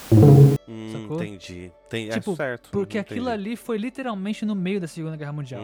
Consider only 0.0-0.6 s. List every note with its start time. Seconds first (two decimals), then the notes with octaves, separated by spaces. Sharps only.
0.12 A2
0.17 G#2
0.23 D3
0.28 C#3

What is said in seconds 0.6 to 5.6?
Hum, sacou? entendi. Tem, Tipo, é certo. Porque entendi. aquilo ali foi literalmente no meio da Segunda Guerra Mundial.